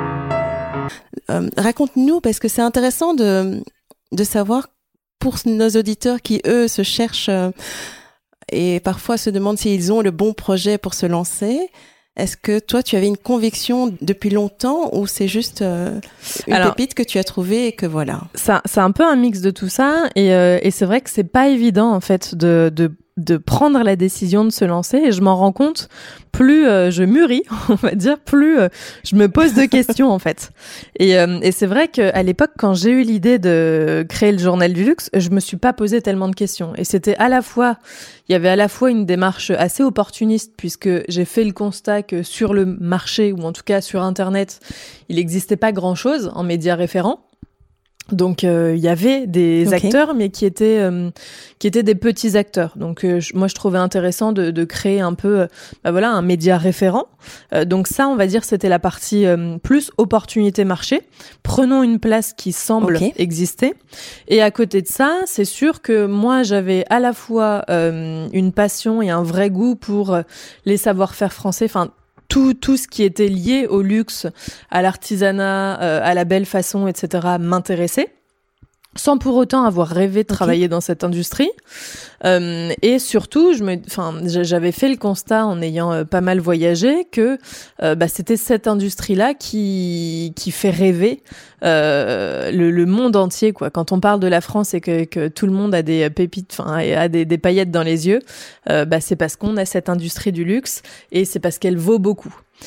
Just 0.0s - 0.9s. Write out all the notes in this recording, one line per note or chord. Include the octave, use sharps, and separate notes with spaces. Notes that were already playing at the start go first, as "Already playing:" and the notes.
Already playing: E2 C#3 E3
E2 E5
C#3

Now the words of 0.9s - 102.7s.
Raconte-nous parce que c'est intéressant de de savoir pour nos auditeurs qui eux se cherchent et parfois se demandent s'ils ont le bon projet pour se lancer. Est-ce que toi, tu avais une conviction depuis longtemps ou c'est juste euh, une pépite que tu as trouvée et que voilà? C'est un peu un mix de tout ça et, euh, et c'est vrai que c'est pas évident en fait de, de de prendre la décision de se lancer et je m'en rends compte plus euh, je mûris on va dire plus euh, je me pose de questions en fait. Et, euh, et c'est vrai qu'à l'époque quand j'ai eu l'idée de créer le journal du luxe je me suis pas posé tellement de questions. Et c'était à la fois il y avait à la fois une démarche assez opportuniste puisque j'ai fait le constat que sur le marché ou en tout cas sur internet il n'existait pas grand chose en médias référents Donc il y avait des acteurs, mais qui étaient qui étaient des petits acteurs. Donc moi je trouvais intéressant de, de créer un peu, bah, voilà, un média référent. donc ça, on va dire, c'était la partie plus opportunité marché. Prenons une place qui semble exister. Et à côté de ça, c'est sûr que moi j'avais à la fois une passion et un vrai goût pour les savoir-faire français. Enfin tout, tout ce qui était lié au luxe, à l'artisanat, euh, à la belle façon, etc., m'intéressait sans pour autant avoir rêvé de travailler dans cette industrie. Euh, et surtout, je me, enfin, j'avais fait le constat en ayant euh, pas mal voyagé que euh, bah, c'était cette industrie-là qui qui fait rêver euh, le, le, monde entier. Quoi. Quand on parle de la France et que, que tout le monde a des pépites, enfin, a des, des paillettes dans les yeux, bah, c'est parce qu'on a cette industrie du luxe et c'est parce qu'elle vaut beaucoup.